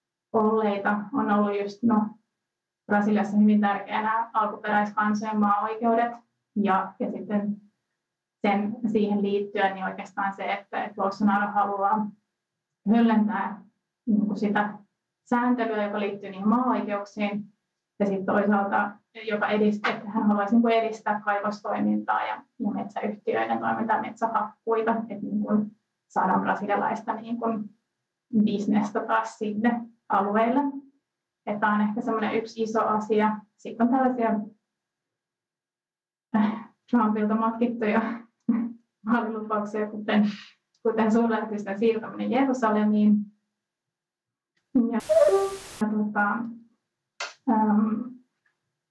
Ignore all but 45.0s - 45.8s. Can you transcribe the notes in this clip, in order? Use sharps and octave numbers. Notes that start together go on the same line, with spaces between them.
D#5
E5
D5
D#5
G4